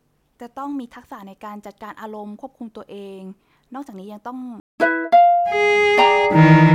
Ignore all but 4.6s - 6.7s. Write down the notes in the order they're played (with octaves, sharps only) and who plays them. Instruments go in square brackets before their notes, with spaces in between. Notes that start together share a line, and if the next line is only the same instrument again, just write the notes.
[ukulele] E4 B4 E5
F5
[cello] G#4
[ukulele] D5 G5 A#5
[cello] D#3 E3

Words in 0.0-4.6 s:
จะต้องมีทักษะในการจัดการอารมณ์ควบคุมตัวเองนอกจากนี้ยังต้อง